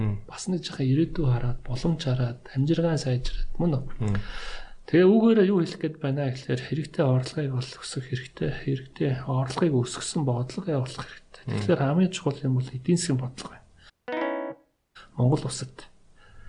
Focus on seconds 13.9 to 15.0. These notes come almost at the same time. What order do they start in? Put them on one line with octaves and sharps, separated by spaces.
B3 D#4 E4 C#4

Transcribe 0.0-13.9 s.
Бас нэг жахан ирээдүй хараад боломж хараад амжиргаан сайжраад мөн үү. Тэгээ үүгээрээ юу хэлэх гээд байна гэхэлэр хэрэгтэй орлогыг бол өсгөх хэрэгтэй. Хэрэгтэй орлогыг өсгсөн бодлого явуулах хэрэгтэй. Тэгэхээр хамгийн чухал юм бол эдийн засгийн бодлого байна.